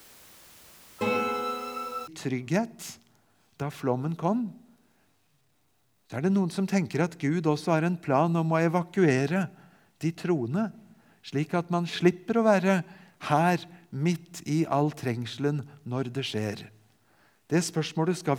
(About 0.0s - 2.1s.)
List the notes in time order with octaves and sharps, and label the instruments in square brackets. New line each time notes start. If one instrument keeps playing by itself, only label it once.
[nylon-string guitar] B3 G#4 C5 [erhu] E6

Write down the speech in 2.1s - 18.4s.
trygghet da flommen kom. Så er det noen som tenker at Gud også har en plan om å evakuere de troende, slik at man slipper å være her midt i all trengselen når det skjer. Det spørsmålet skal